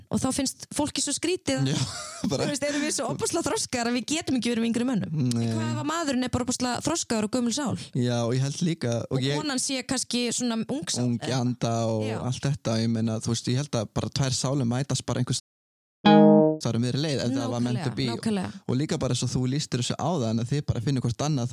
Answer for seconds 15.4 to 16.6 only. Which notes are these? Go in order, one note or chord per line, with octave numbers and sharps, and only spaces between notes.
D#3 G#3 G#5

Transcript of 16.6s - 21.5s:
staðar um viðri leið ef það var meant to be. Og líka bara og þú lístir þessu á það en þið bara finnir hvort annað